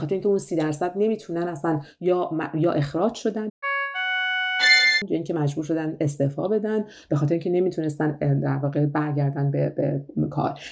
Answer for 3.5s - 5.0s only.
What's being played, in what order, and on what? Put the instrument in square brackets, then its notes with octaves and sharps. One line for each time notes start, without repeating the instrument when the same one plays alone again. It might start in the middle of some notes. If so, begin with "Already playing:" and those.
[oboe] C#5
F#5
[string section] A6 C7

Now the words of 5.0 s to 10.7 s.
یا اینکه مجبور شدن استعفا بدن به خاطر اینکه نمی‌تونستن در واقع برگردن به, به کار.